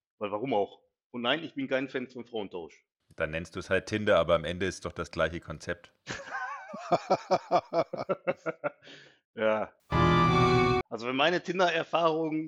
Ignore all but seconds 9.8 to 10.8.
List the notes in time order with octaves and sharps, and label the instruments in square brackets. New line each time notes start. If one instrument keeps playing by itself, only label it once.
[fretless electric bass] E1 A#1 E2 [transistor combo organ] G#3 D4 B5 [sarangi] F4 [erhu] D6
[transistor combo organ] C3 [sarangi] F#4